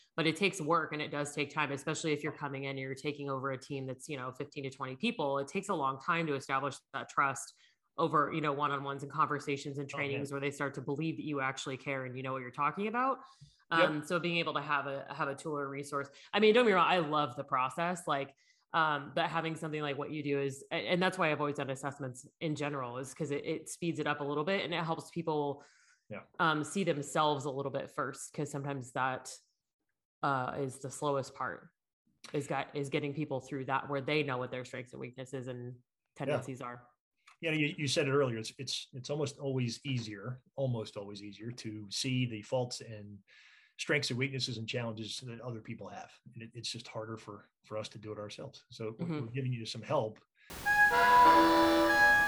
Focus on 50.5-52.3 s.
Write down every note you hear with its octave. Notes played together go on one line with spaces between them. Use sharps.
G#5
B4 F5
E3 D5
G#5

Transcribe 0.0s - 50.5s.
But it takes work and it does take time, especially if you're coming in and you're taking over a team that's, you know, 15 to 20 people. It takes a long time to establish that trust over you know one-on-ones and conversations and trainings okay. where they start to believe that you actually care and you know what you're talking about um, yep. so being able to have a have a tool or resource i mean don't be wrong i love the process like um, but having something like what you do is and that's why i've always done assessments in general is because it, it, speeds it up a little bit and it helps people yeah. um, see themselves a little bit first because sometimes that uh, is the slowest part is got is getting people through that where they know what their strengths and weaknesses and tendencies yeah. are yeah, you, you said it earlier. It's it's it's almost always easier, almost always easier to see the faults and strengths and weaknesses and challenges that other people have. And it, it's just harder for for us to do it ourselves. So mm-hmm. we're giving you some help